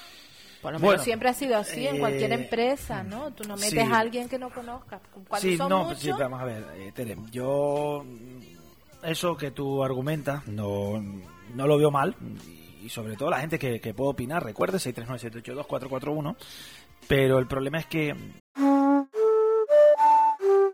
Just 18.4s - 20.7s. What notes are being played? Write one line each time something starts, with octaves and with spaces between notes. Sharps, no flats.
C#4
A4
D5
A5
G4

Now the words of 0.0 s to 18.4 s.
Por lo menos siempre ha sido así en cualquier eh, empresa, ¿no? Tú no metes a alguien que no conozcas. Sí, no, sí, vamos a ver, eh, Tere, yo eso que tú argumentas no, no lo veo mal y sobre todo la gente que, que puede opinar, recuerde 639-782-441, pero el problema es que